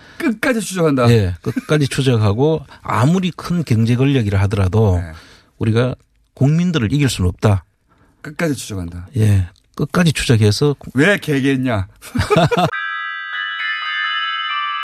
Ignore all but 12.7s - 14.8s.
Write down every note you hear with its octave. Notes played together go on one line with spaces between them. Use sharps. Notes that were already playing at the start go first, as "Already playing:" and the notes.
D#6 E6 G6 G#6 B6 D7
F#6 G#6 A6 B6 F#7
F#6 A6 C7 C#7 D#7 F#7
D#6 G6
E6 F#6 A6 F#7
D6 D7